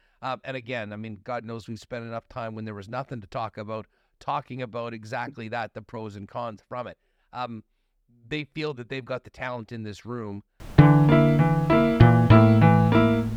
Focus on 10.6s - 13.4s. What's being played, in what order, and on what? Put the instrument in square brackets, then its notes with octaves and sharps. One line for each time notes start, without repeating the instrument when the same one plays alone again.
[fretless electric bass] D3 [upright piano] E3
[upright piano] A#3 E4
E3
A#3 E4
[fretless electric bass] A#2 [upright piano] E3
[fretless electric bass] A2 [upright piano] A#3 E4
[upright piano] E3
A#3 E4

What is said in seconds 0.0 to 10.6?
Um, and again, I mean, God knows we've spent enough time when there was nothing to talk about, talking about exactly that, the pros and cons from it. Um, they feel that they've got the talent in this room.